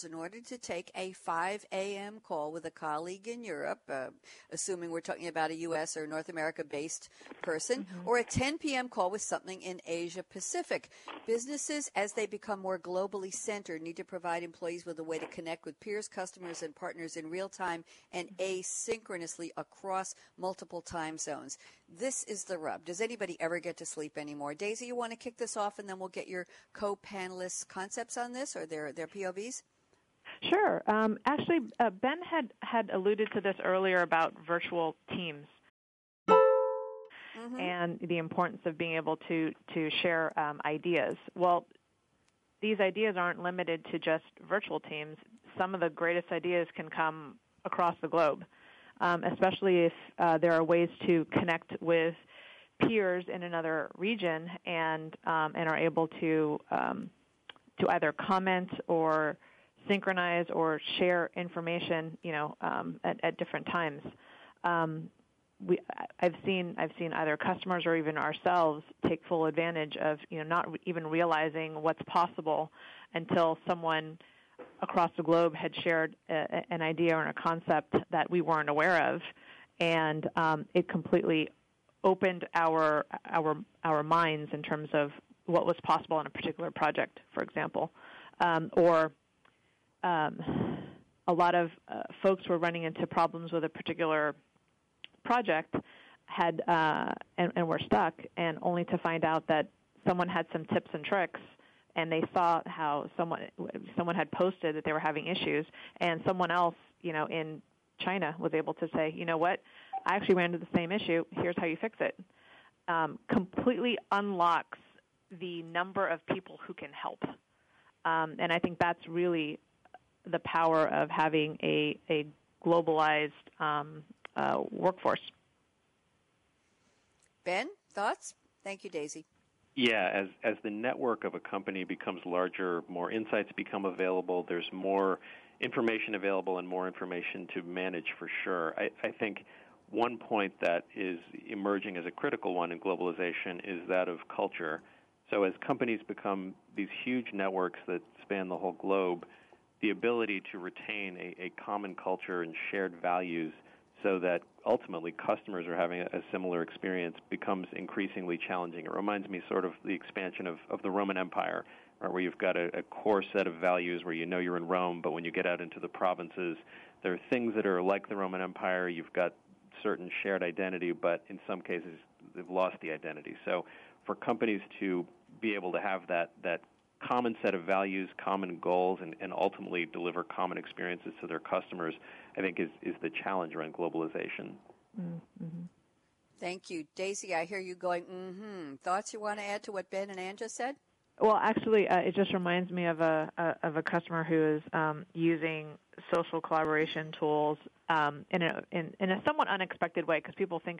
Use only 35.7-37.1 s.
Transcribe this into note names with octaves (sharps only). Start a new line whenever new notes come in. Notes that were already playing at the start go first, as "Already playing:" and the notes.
A4 C5 A5 B5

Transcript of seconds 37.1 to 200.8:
mm-hmm. and the importance of being able to, to share um, ideas. Well, these ideas aren't limited to just virtual teams. Some of the greatest ideas can come across the globe, um, especially if uh, there are ways to connect with peers in another region and um, and are able to um, to either comment or synchronize or share information, you know, um, at, at different times. We, I've seen I've seen either customers or even ourselves take full advantage of you know not even realizing what's possible until someone across the globe had shared a, an idea or a concept that we weren't aware of, and um, it completely opened our our our minds in terms of what was possible in a particular project, for example, um, or um, a lot of uh, folks were running into problems with a particular project had uh, and, and were stuck, and only to find out that someone had some tips and tricks and they saw how someone someone had posted that they were having issues and someone else you know in China was able to say you know what? I actually ran into the same issue. Here's how you fix it. Um, completely unlocks the number of people who can help. Um, and I think that's really the power of having a a globalized um, uh, workforce. Ben, thoughts? Thank you, Daisy. Yeah, as as the network of a company becomes larger, more insights become available. There's more information available and more information to manage for sure. I, I think one point that is emerging as a critical one in globalization is that of culture. So as companies become these huge networks that span the whole globe, the ability to retain a, a common culture and shared values so that ultimately customers are having a, similar experience becomes increasingly challenging. It reminds me sort of the expansion of, of the Roman Empire, right, where you've got a, a core set of values where you know you're in Rome, but when you get out into the provinces, there are things that are like the Roman Empire. You've got certain shared identity, but in some cases they've lost the identity. So for companies to be able to have that, that common set of values, common goals, and, and ultimately deliver common experiences to their customers, I think is, is the challenge around globalization. Mm-hmm. Thank you. Daisy, I hear you going, mm-hmm. Thoughts you want to add to what Ben and Anne just said? Well, actually, uh, it just reminds me of a, a of a customer who is um, using social collaboration tools um, in a in, in a somewhat unexpected way because people think